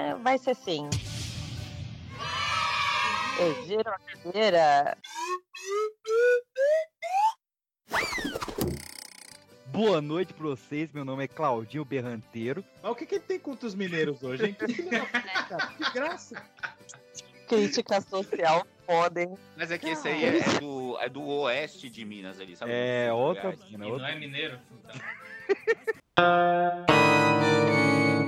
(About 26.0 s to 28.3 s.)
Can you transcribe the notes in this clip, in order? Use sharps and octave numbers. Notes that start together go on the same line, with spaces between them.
F3
A2 D3 D#3 B5 D#6
A#4 D5
C#4 C#7